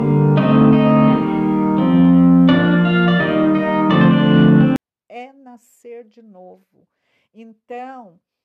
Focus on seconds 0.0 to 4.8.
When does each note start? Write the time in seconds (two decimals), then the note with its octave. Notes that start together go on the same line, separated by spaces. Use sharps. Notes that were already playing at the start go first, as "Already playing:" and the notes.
Already playing: D3 G3 A#3
0.37 D3 A3 C4 D#4 D#5
0.73 D#4 D#5
1.08 D#3 G3 A#3
1.78 F3 C4
2.49 F3 A#3 D4 D5
2.85 F4 F5
3.08 D5
3.19 D#3 G3 A#3 D#4 D#5
3.55 D#4 D#5
3.90 D3 F3 A3 C4 D5
4.01 C5
4.11 D4 D5
4.61 C4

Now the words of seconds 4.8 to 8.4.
é nascer de novo. Então,